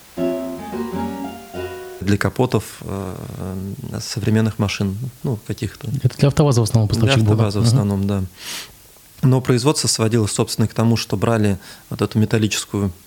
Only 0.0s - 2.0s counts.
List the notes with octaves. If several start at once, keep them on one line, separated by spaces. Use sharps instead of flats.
D#2 F3 C4 F4 C#5 E5
G#3 A3
A#3 F#4 G4 B4 C5
F#3 G3 A#3 C#4
F5
F#4 B4 D#5 F5